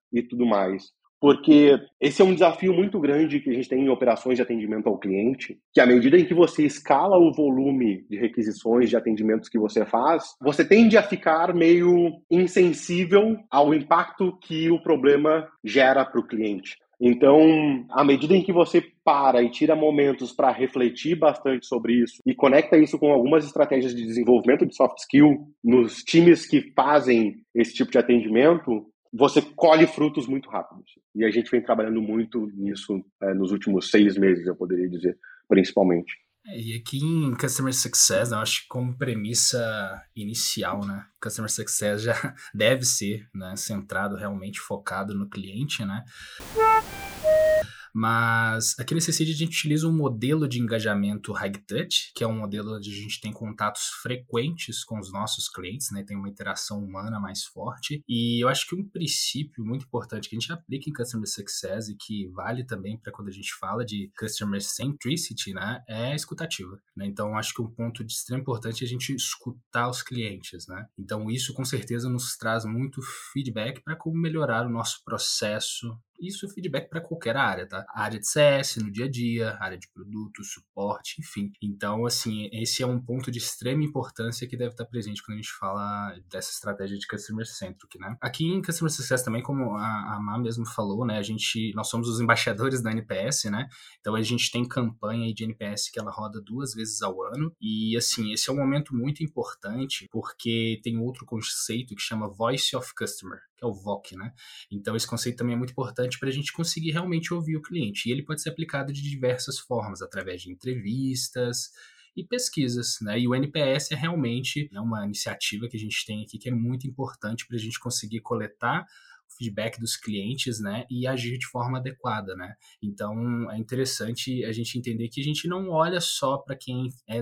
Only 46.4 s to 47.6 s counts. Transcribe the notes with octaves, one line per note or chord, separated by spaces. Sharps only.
A4
G5
D#5